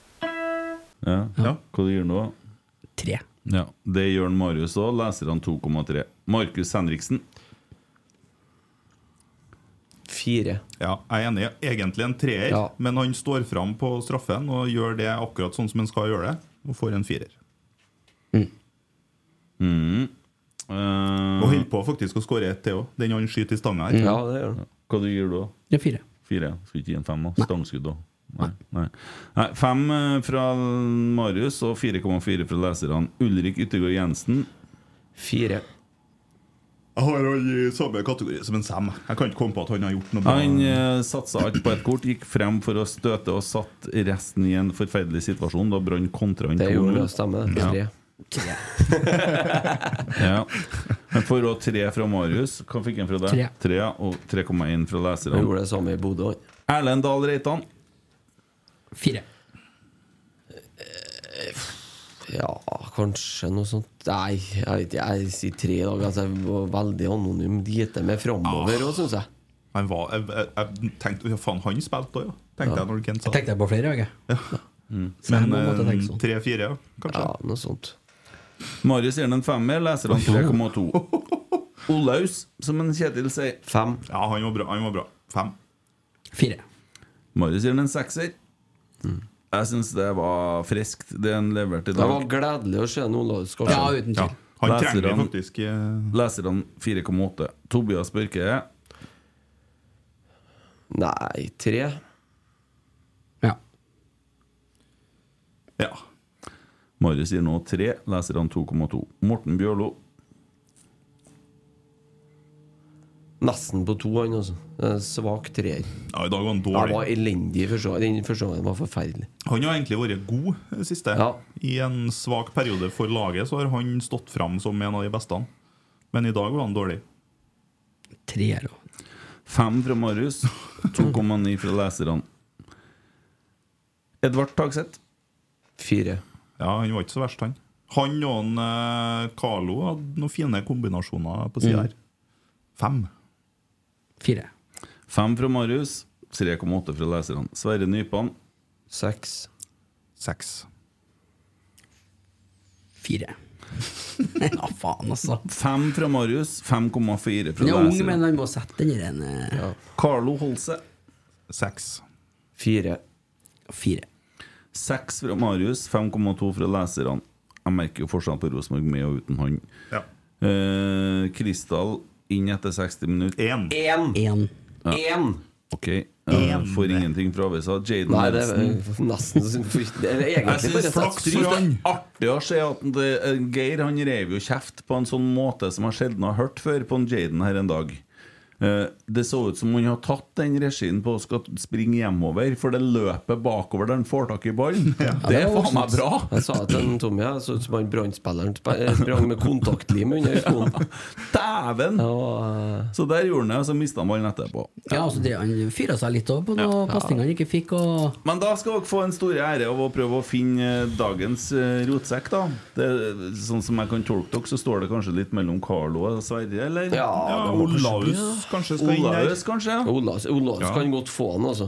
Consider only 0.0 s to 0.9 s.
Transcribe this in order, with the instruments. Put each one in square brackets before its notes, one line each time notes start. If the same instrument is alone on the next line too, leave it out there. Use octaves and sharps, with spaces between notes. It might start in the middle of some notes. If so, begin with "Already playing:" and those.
[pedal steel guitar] E4 E5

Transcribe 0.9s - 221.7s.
Ja. Ja. Hva gir gjør nå? Tre. Ja, Det gjør han Marius òg. Leserne 2,3. Markus Henriksen. Fire. Ja, jeg er enig. Egentlig en treer, Ja. men han står fram på straffen og gjør det akkurat sånn som han skal gjøre det, og får en firer. Mm. Uh, Og holder på faktisk å skåre ett til òg, den han skyter i stanga her. Ja, det gjør hva du gir du da? Ja, fire. Fire? Skal ikke gi en fem? da? Stangskudd da? Nei. Nei. Nei. Fem eh, fra Marius og 4,4 fra leserne. Ulrik Yttergård Jensen. Fire. Jeg har han i samme kategori som en Sam. Jeg kan ikke komme på at han har gjort noe bra. Han eh, satsa alt på ett kort, gikk frem for å støte og satt resten i en forferdelig situasjon da Brann kontra han Det gjorde 2-0. det, stemmer. det. Ja. Tre. Ja. Men for å tre fra Marius, hva fikk han fra deg? Tre. Tre, og 3,1 fra leserne. Jeg gjorde det samme i Bodø. Erlend Dahl Reitan. Fire. Ja, kanskje noe sånt. Nei, jeg vet ikke. Jeg sier tre i dag. Altså, jeg var veldig anonym. Gite meg framover òg, syns jeg. Var, jeg, jeg, jeg tenkte ja, faen, han spilte òg, ja. Tenkte jeg når Kent sa Jeg tenkte på flere, jeg. Ja. Mm. Men eh, sånn. tre-fire, ja, kanskje. Ja, noe sånt. Marius gir den en femmer, leserne 3,2. Olaus, som en Kjetil sier. Fem. Ja, han var bra. Han var bra. Fem. Fire. Marius gir den en sekser. Jeg syns det var friskt, det han leverte i Det var gledelig å se en Olaus Ja, uten tvil. Ja. Han trenger han- faktisk Leser Leserne 4,8. Tobias Børke Nei, tre. Ja. Ja. Marius sier nå 3, leserne 2,2. Morten Bjørlo Nesten på to, han altså. Svak treer. Ja, I dag var han Han dårlig. var elendig. første gang. Den første gangen var forferdelig. Han har egentlig vært god det siste. Ja. I en svak periode for laget så har han stått fram som en av de beste. Men i dag var han dårlig. Treer òg. Fem fra Marius, 2,9 fra leserne. Edvard Tagseth. Fire. Ja, Han var ikke så verst, han. Han og han, eh, Carlo hadde noen fine kombinasjoner på sida her. Fem. fire. Fem fra Marius, 3,8 fra leserne. Sverre Nypan. Seks. Seks. Fire. ja, faen, altså. Fem fra Marius, 5,4 fra Han er ung, men han må sette den i den eh, Carlo Holse. Seks. Fire. fire. Seks fra Marius, 5,2 fra leserne. Jeg merker jo forskjellen på Rosenborg med og uten han. Ja. Eh, Kristal inn etter 60 minutter. Én. Én! Én. Én! Ok, ja, Får ingenting fra avisa. Jaden Nei, det er nesten er Jeg syns flaks for er artig å se at det, eh, Geir han rev jo kjeft på en sånn måte som jeg sjelden har hørt før på en Jaden her en dag. Eh, Det så ut som han har tatt den regien på å skal springe hjemover, for det løpet bakover der han får tak i ballen, det er faen meg bra! Jeg sa det til en Tommy, jeg så ut som han brannspilleren sp- eh, sprang med kontaktlim under skoen. Dæven! Ja, eh, Så der gjorde han det, og så mista han ballen etterpå. Ja, altså det, Han fyra seg litt over på noen pasninger han ikke fikk. Og Men da skal dere få en stor ære av å prøve å finne dagens rotsekk, da. Det, sånn som jeg kan tolke dere, så står det kanskje litt mellom Carlo og Sverre, eller? ja, Ja, Olaus kanskje skal inn der. Olaus, kanskje? Olaus, Olaus Ja. kan godt få han, altså.